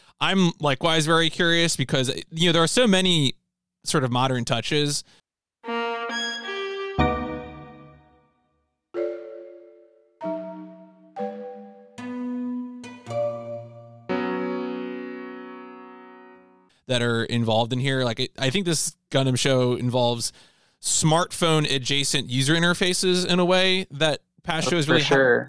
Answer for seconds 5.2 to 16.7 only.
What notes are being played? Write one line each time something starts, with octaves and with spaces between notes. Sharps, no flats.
A#3
G#6
G4
D2 B3 D#4 D6 A#6
F4 A4 C#5 D5
F#3 D#4 E5 A#5
G#3 B4 D5 G5
B3
B4
A#2 D5
F#3 B3 C#4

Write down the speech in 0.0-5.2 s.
I'm likewise very curious because you know there are so many sort of modern touches